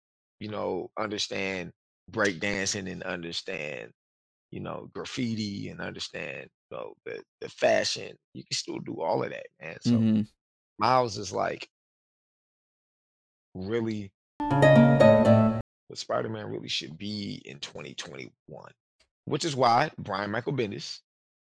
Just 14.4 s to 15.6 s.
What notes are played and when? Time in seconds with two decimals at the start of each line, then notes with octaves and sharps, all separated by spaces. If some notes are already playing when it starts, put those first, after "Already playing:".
Already playing: D4
14.50 C#3
14.62 C#5 D#5
14.75 A#3
15.00 A2 C#5 D#5
15.25 A2 D5 E5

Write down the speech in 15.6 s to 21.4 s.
what spider-man really should be in 2021 which is why brian michael bendis